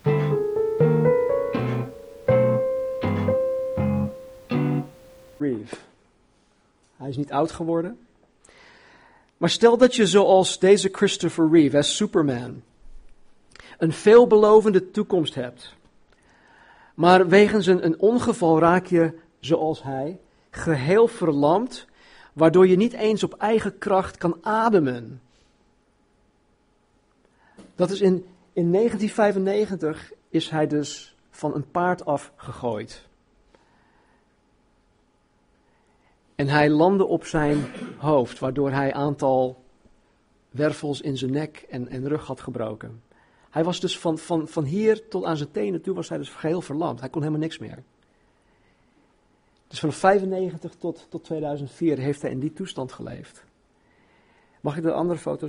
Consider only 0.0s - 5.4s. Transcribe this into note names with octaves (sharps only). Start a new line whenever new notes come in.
D3 G3 C4 E4 A4
G#4
A4
D#3 F#3 A#3 A#4
B4
C#5
B2 F#3 A3 C4
B2 F#3 A3 C4 C5
G2 E3 G#3 B3
C5
F#2 C#3 G#3
D3 F#3 B3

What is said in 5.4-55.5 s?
Reeve. Hij is niet oud geworden. Maar stel dat je zoals deze Christopher Reeve, als Superman, een veelbelovende toekomst hebt. Maar wegens een, ongeval raak je, zoals hij, geheel verlamd, waardoor je niet eens op eigen kracht kan ademen. Dat is in, in 1995 is hij dus van een paard afgegooid. En hij landde op zijn hoofd, waardoor hij een aantal wervels in zijn nek en, en rug had gebroken. Hij was dus van, van, van hier tot aan zijn tenen toe was hij dus geheel verlamd. Hij kon helemaal niks meer. Dus van 95 tot, tot 2004 heeft hij in die toestand geleefd. Mag ik de andere foto